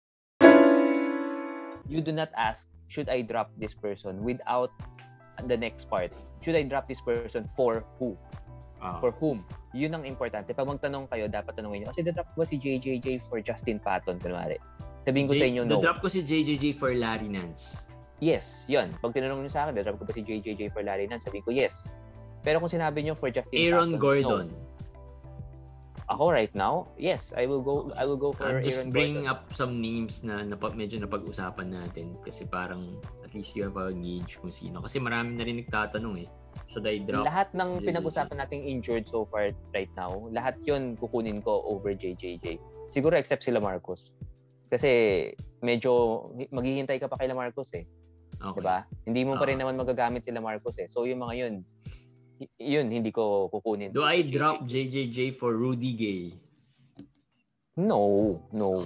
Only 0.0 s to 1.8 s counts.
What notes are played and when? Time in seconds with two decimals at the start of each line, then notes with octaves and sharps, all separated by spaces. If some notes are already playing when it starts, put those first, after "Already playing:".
0.41 C#4 D4 E4 F4 B4 C#5